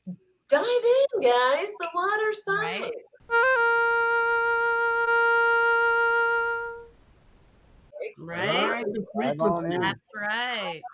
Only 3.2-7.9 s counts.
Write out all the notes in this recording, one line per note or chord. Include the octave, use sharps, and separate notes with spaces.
A#4
C5
A#4
A#4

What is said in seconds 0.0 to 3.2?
dive in, guys? The water's fine. Right.